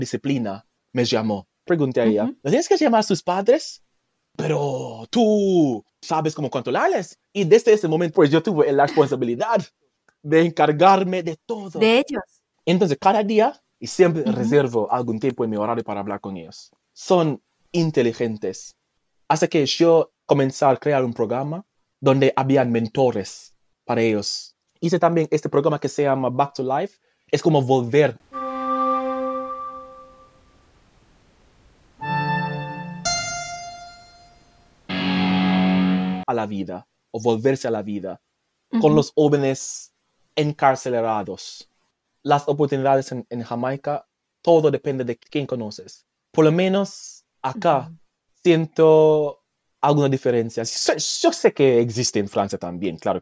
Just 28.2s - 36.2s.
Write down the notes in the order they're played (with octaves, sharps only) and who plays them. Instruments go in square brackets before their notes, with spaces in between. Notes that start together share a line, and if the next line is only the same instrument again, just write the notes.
[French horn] C4 [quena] D6
[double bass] D3 F3 [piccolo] A5
[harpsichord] F5
[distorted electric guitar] F#2 G#4